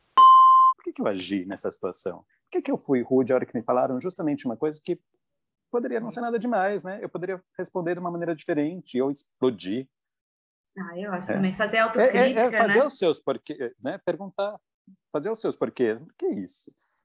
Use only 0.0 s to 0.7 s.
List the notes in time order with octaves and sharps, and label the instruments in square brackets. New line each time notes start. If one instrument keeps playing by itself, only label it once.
[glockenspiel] C6